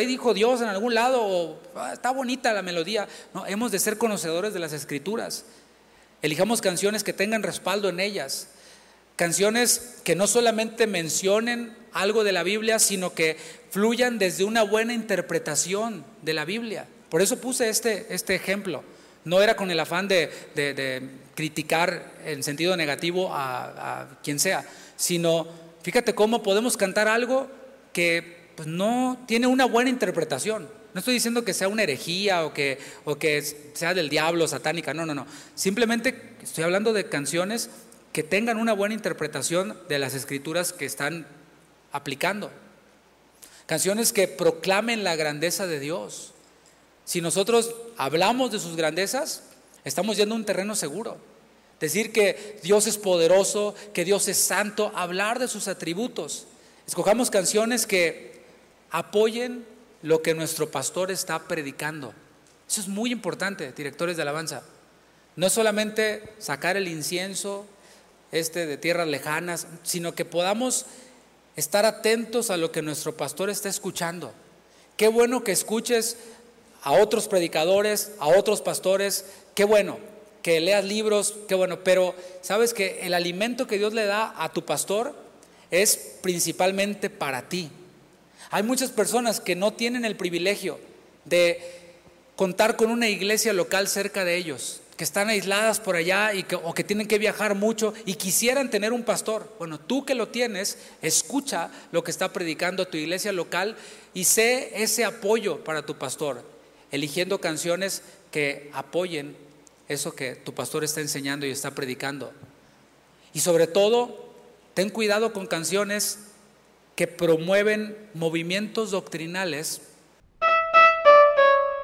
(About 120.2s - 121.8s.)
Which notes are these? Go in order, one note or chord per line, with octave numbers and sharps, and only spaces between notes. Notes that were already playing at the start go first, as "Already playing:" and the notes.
E5
E5
D5
C#5